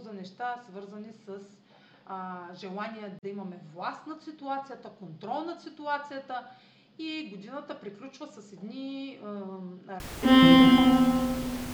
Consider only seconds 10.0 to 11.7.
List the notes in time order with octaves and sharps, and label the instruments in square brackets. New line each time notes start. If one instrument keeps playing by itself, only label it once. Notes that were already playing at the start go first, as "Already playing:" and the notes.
[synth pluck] B3 [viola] C4
[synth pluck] E3
B3
B3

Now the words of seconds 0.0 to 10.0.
за неща, свързани с а, желание да имаме власт над ситуацията, контрол над ситуацията и годината приключва с едни а,